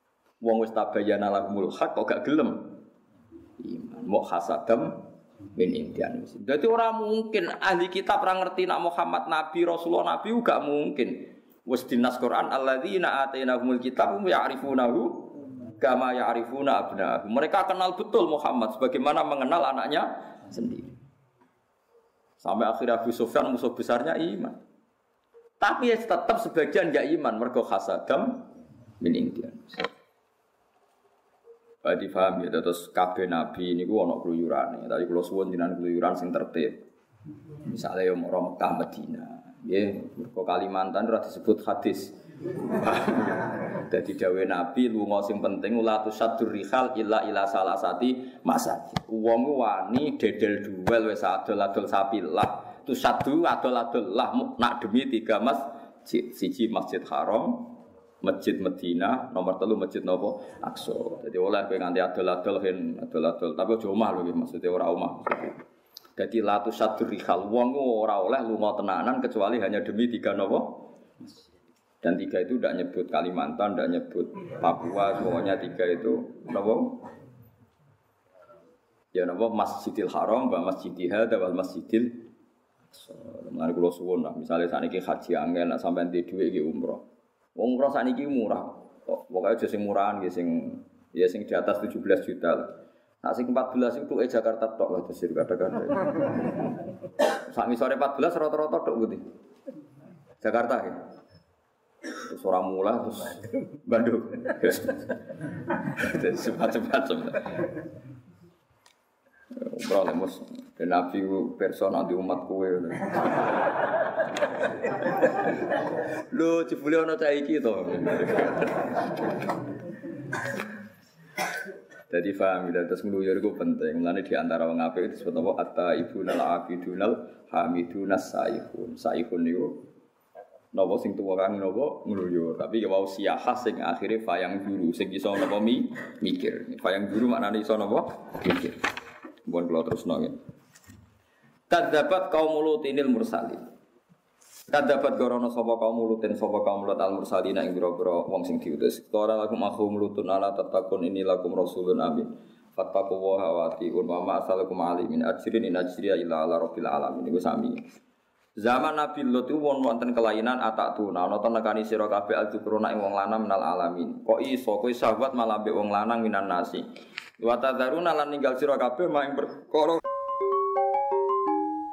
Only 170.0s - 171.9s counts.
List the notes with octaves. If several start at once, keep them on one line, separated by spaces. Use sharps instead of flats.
C#5 C6
C6
G4
C#6
C#5 G5
G#5
G4 A#5
C6
D#4 G#5